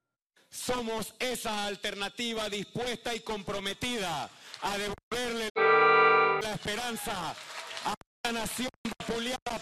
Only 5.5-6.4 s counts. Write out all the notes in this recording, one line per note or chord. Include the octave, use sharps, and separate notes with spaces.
D#3 G3 B3 G4 A4